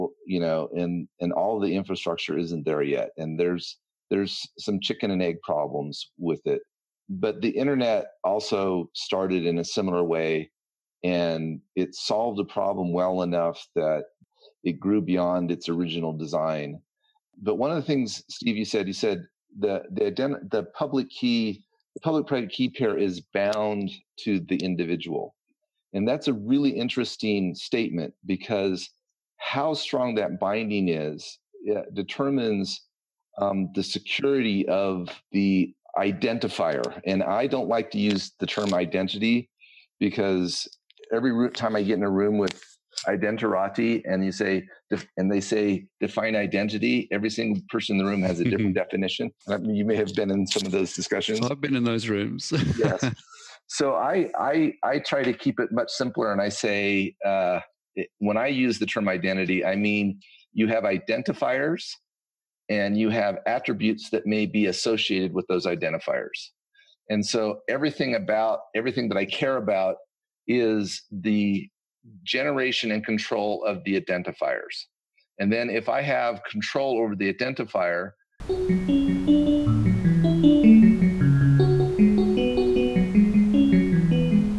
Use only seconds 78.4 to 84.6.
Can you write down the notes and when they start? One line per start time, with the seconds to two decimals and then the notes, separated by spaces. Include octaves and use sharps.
78.49 F#4
78.69 F#3
78.89 C#4
79.08 F#3
79.28 D4
79.46 D4
79.67 A2
79.86 F#3
80.05 E3
80.24 E4
80.43 D4
80.64 A3
80.82 F#3
81.02 F#3
81.21 C#3
81.41 C#3
81.60 F#4
81.80 F#4
81.99 G#3
82.18 F#4
82.37 B3
82.57 F#4
82.76 B3
82.96 F#3
83.15 G#3
83.34 G#3
83.54 C#4
83.72 F#3
83.92 E3
84.11 B3
84.31 G#3